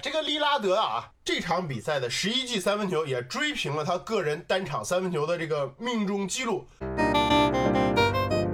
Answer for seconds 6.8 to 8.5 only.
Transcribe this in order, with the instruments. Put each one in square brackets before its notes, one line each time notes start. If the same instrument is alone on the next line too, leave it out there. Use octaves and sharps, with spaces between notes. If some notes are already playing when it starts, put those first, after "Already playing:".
Already playing: [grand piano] C2
[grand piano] A#2 G3 D4 [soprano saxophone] D#4
[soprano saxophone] D4
[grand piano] C2 [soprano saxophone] D4
[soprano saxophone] C4
[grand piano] A#2 G3 D4
[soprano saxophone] C4
[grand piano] G1 [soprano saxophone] A#4
[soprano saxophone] C5
[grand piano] D3 F3 G#3 [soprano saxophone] D#5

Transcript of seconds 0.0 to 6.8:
这个利拉德啊，这场比赛的十一记三分球也追平了他个人单场三分球的这个命中记录。